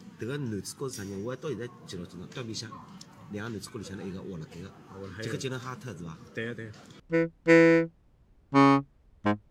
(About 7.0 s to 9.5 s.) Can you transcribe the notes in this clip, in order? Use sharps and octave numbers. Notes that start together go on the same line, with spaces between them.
E3
E3
C#3
G#2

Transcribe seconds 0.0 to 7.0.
迭个男主角是啥人？我还到现在记牢记牢，对面向两个男主角里向头一个活辣盖个，杰克杰伦哈特是伐？对个对个，